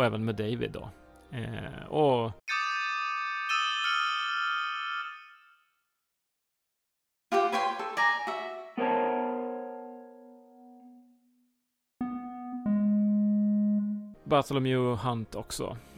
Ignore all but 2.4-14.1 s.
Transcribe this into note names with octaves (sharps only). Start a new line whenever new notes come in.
D6 D#6 G6 A6 C#7 D#7
D#6 E6 A6 D#7 E7 G7
F6 C#7 F#7
F4 G4 F#5 G5
B4 C#5 G5 C6
A4
D5 G#5 A#5
F#4 E5
B3 A#4 C5 C#5 A5
B3
G#3